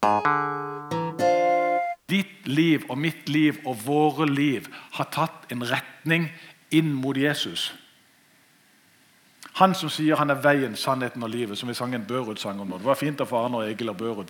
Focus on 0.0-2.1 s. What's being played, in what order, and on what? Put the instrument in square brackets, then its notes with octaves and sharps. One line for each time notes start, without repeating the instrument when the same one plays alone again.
[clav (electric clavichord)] G#2 [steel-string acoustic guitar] G#4
[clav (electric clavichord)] D3
[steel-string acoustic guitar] E3 [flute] A#5
[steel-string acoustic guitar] D4 F4 C5 [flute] F5